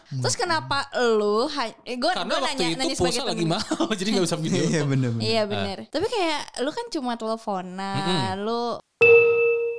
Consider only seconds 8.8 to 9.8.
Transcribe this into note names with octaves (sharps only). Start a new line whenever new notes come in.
A#4 E7